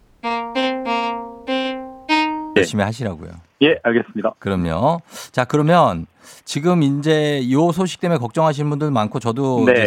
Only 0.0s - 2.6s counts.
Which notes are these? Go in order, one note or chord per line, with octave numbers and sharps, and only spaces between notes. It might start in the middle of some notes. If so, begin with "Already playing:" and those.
A#3
C4
A#3
C4
D#4